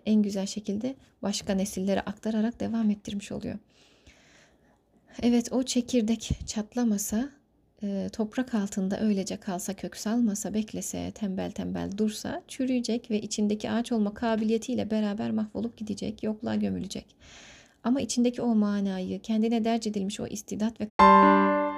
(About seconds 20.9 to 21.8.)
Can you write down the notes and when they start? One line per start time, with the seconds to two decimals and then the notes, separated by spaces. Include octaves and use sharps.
20.99 G3 A5 C6
21.23 D4